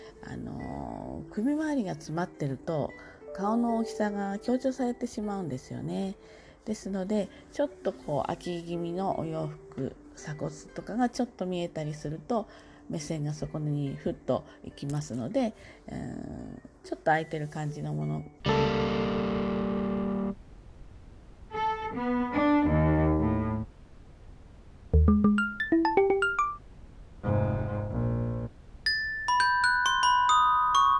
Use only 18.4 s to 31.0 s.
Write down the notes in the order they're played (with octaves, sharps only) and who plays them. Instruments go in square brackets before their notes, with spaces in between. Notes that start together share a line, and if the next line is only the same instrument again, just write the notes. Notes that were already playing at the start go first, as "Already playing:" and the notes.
[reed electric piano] C#2 A4 [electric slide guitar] G3 A#3
[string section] A4
B3
D4
D#2
A2
[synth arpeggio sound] D#2
G#3
G#3
F6
A6
E4
A5
G4
G4
F6
D6
[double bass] F1 G#2
A#1
[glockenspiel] A6
B5
G6
F#6
C6
B5
D#6
C#6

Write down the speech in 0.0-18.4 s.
あの首周りが詰まってると顔の大きさが強調されてしまうんですよね。ですのでちょっとこう秋気味のお洋服鎖骨とかがちょっと見えたりすると目線がそこにふっといきますので、うんちょっと空いてる感じのもの